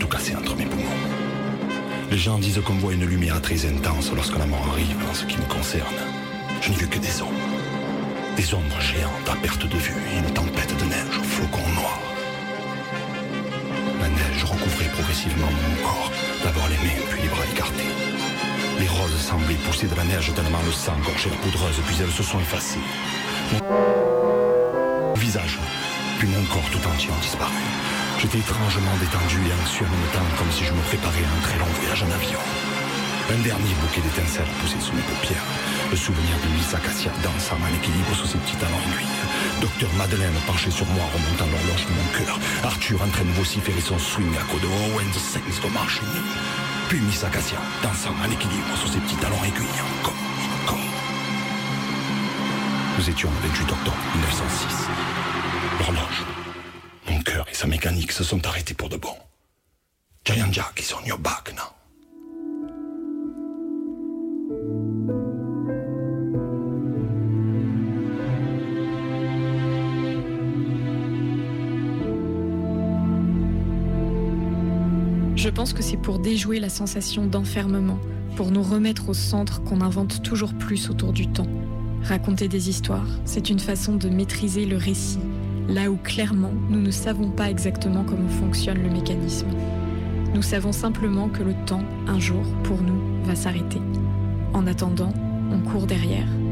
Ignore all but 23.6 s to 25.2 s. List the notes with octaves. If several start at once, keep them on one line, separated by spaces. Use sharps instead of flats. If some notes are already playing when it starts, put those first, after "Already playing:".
Already playing: G3
B2 G#3
F3
G#3
E3
C3 E4
D#3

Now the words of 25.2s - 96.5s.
visage Puis mon corps tout entier en disparu. J'étais étrangement détendu et anxieux en même temps, comme si je me préparais à un très long voyage en avion. Un dernier bouquet d'étincelles a poussé sous mes paupières. Le souvenir de Miss Acacia dansant à l'équilibre sous ses petits talons aiguilles. Docteur Madeleine penché sur moi remontant l'horloge de mon cœur. Arthur en train de vociférer son swing à côte de the Saints go marching. Puis Miss Acacia dansant à l'équilibre sous ses petits talons aiguilles. Encore, encore. Nous étions le 28 octobre 1906. L'horloge, mon cœur et sa mécanique se sont arrêtés pour de bon. Giant Jack is on your back now. Je pense que c'est pour déjouer la sensation d'enfermement, pour nous remettre au centre qu'on invente toujours plus autour du temps. Raconter des histoires, c'est une façon de maîtriser le récit, là où clairement nous ne savons pas exactement comment fonctionne le mécanisme. Nous savons simplement que le temps, un jour, pour nous, va s'arrêter. En attendant, on court derrière,